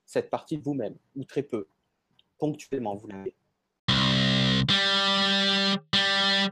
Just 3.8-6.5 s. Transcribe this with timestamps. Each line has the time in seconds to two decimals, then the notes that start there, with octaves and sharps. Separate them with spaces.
3.89 C2
4.70 G3
5.93 G3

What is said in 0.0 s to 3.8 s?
cette partie de vous-même, ou très peu. Ponctuellement, vous l'avez.